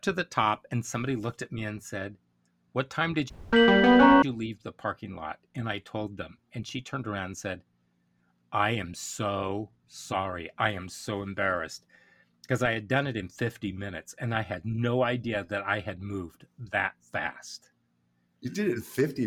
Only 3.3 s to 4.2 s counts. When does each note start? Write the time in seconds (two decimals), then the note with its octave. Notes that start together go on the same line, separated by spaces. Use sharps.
3.53 A#3 G6 B6 F#7
3.68 G3
3.83 B3
3.99 C#4 A#5 C#6 F#6